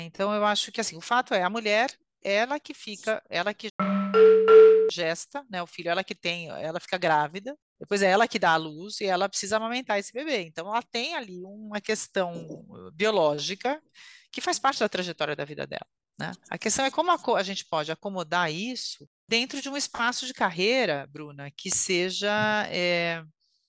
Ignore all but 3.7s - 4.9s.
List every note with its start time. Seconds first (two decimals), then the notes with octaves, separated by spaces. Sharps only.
3.80 G3
4.14 A4
4.48 A4